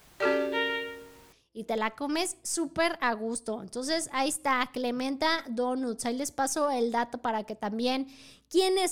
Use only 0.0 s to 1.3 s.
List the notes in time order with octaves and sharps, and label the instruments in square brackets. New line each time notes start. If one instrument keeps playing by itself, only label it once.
[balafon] C#4 F#4 A4 D5 [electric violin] G4
[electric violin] A#4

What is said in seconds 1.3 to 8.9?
y te la comes súper a gusto. Entonces ahí está, Clementa Donuts. Ahí les paso el dato para que también quienes